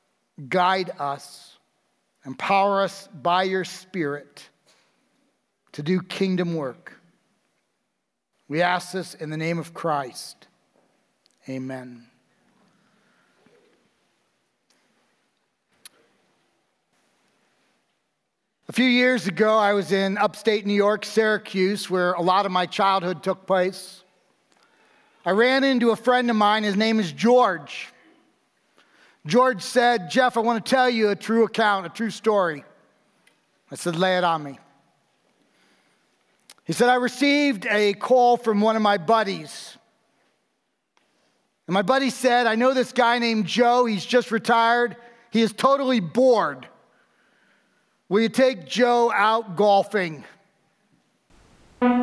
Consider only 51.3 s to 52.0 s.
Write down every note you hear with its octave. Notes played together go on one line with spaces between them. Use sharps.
B3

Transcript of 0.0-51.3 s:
guide us, empower us by your Spirit to do kingdom work. We ask this in the name of Christ. Amen. A few years ago, I was in upstate New York, Syracuse, where a lot of my childhood took place. I ran into a friend of mine. His name is George. George said, Jeff, I want to tell you a true account, a true story. I said, lay it on me. He said, I received a call from one of my buddies. And my buddy said, I know this guy named Joe. He's just retired. He is totally bored. Will you take Joe out golfing?